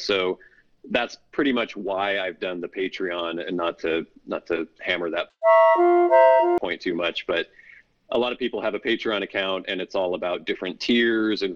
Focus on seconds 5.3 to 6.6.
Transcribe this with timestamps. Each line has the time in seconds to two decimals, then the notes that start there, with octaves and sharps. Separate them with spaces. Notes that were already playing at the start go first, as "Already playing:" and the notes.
5.44 E5 A#5 C#6
5.76 F4
6.09 C5 E5 A#5
6.42 F4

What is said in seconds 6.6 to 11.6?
point too much, but a lot of people have a Patreon account and it's all about different tiers and